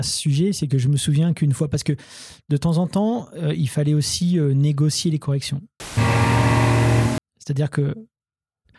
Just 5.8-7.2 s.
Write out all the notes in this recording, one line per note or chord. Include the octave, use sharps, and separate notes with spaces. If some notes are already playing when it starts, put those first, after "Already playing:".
A#2 C#4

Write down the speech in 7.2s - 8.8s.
C'est-à-dire que